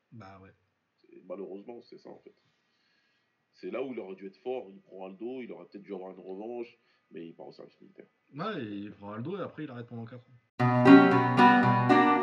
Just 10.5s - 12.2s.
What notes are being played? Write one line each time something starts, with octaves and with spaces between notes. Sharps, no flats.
B2
F#3 C#4 G4
B2
G3 B3 F#4
B2
A#3 D4 F#4